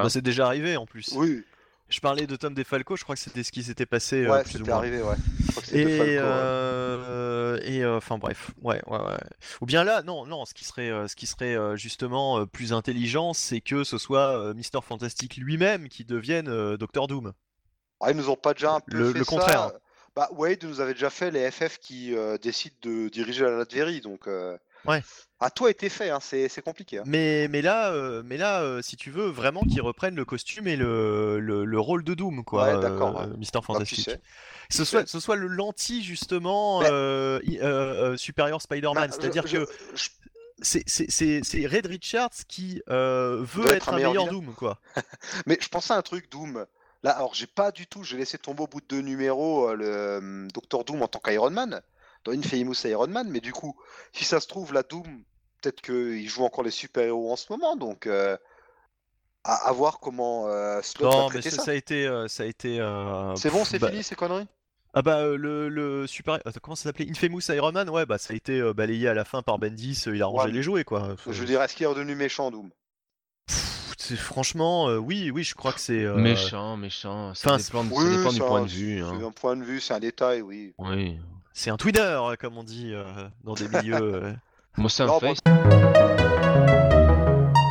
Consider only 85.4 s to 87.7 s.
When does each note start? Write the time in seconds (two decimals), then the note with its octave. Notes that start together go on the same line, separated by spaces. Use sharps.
85.46 E3 B4
85.65 G#2
85.71 C#5
85.83 E3
85.95 D#5
86.00 G#2
86.18 E2 B4
86.37 E3
86.43 C#5
86.55 C#3
86.67 E2 E5
86.91 D#2 D#5
87.09 E3
87.27 C#3
87.55 A#5